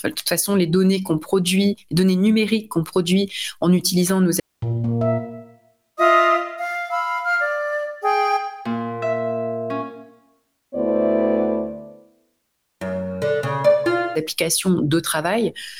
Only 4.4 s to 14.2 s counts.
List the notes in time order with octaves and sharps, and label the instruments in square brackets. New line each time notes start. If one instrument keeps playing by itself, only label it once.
[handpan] A#2
A#3
E5
[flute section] F4 D#5 E5 D#6
F5
F5 B5 E6
F5 F6
D5
G#4 G5
[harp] A#2
E5
C#4
[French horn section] D2 A3 B3 E4 C5 D5
[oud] F#2
D3
C#3
D5
F4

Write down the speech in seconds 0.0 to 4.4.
de toute façon, les données qu'on produit, les données numériques qu'on produit en utilisant nos